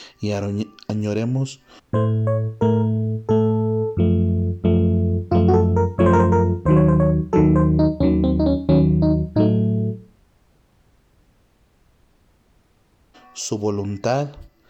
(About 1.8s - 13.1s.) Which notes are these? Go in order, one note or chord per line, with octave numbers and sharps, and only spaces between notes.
A2 A3 C5
C#5
A2 A3 A#4
A2 A3 A4
F#2 F3 A3
F#2 F3 A3
F#2 F3 A3 F4
F#4
A4
A#4
F#2 F3 A3 C#5
C5
A#4
C5
A#4
D#2 D#3 F#3 C5
C#5
C5
C#5
D#2 D#3 F#3 A4
C5
D#4
D#2 D#3 F#3 C#4
C4
D#4
C#4
D#2 D#3 F#3 C#4
D#4
A2 F#3 A3 D#4